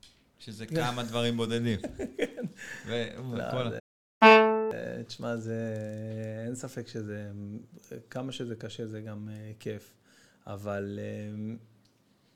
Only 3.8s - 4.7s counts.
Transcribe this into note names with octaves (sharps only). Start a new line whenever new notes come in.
A3